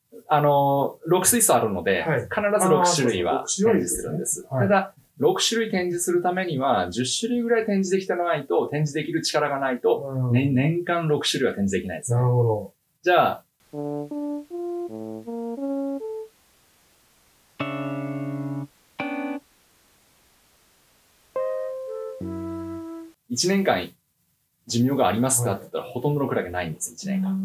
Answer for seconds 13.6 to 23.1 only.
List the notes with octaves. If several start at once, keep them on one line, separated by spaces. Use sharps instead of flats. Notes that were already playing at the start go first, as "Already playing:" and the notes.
D3
D4
F4
A2
A#3
C#4
A4
C#3 D4 C#5 E5
B3 C#4 D4 G5
C5 D#5
A4
F#2 E4